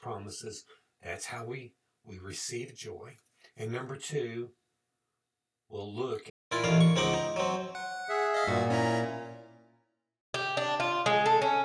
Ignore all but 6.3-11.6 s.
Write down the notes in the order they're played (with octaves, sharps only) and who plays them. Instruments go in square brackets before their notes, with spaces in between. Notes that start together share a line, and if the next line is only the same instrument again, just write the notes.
[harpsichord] A#2 E4 F4
A1 D#3 D4 F5
C#6
C#2 C4 D#4 F#5 D6
D#4
F#3 C4
[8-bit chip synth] F#5
[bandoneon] G#4 E5
[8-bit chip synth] D#5 F5
[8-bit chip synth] G2 F#4 [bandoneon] A#2
[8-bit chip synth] C#4 E4 A#5
[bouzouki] G4
D4
F4
G#3
A4
C#4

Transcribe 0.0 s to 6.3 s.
promises, that's how we, we receive joy. And number two, we'll look